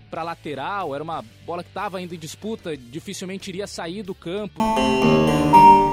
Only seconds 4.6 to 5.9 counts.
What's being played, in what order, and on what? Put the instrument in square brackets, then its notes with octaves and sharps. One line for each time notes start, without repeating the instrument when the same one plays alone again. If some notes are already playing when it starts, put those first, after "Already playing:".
Already playing: [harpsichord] A3 [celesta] A5
[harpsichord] C3
D#2
D3
[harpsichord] G3 [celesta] A#5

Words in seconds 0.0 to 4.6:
para lateral, era uma bola que estava ainda em disputa, dificilmente iria sair do campo,